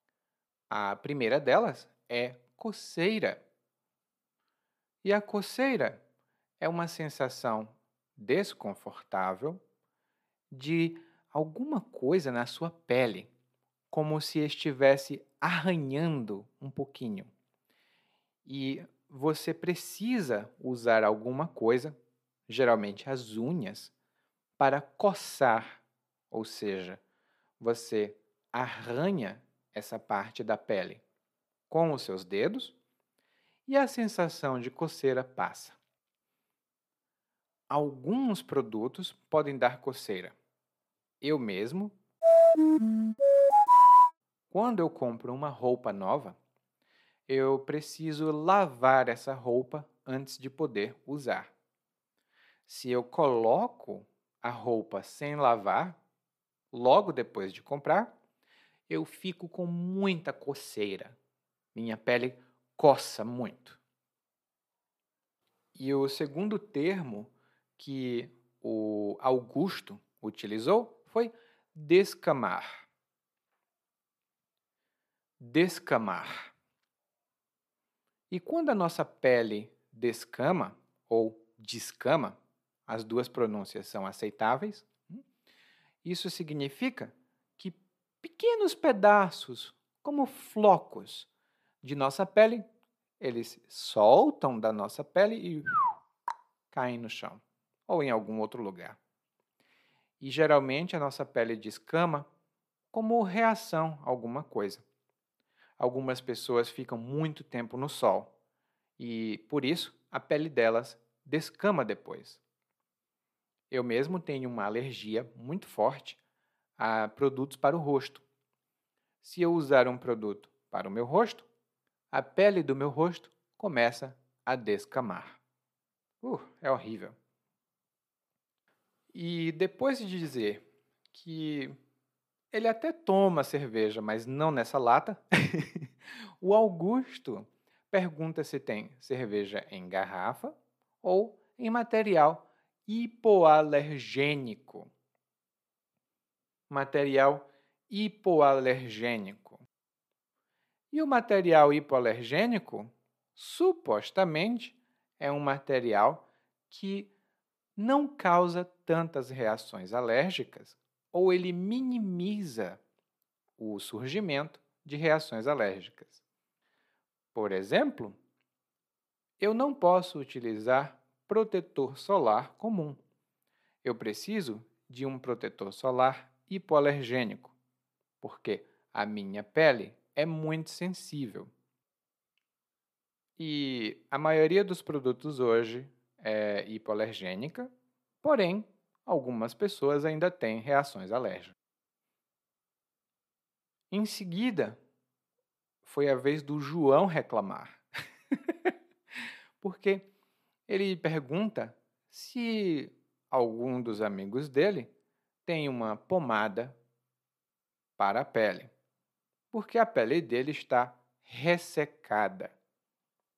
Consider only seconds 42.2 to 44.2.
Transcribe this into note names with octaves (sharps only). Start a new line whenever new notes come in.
E5
D#4
A3
C#5
G#5
B5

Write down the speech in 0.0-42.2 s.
A primeira delas é coceira. E a coceira é uma sensação desconfortável de alguma coisa na sua pele, como se estivesse arranhando um pouquinho. E você precisa usar alguma coisa, geralmente as unhas, para coçar, ou seja, você arranha essa parte da pele com os seus dedos e a sensação de coceira passa. Alguns produtos podem dar coceira. Eu mesmo,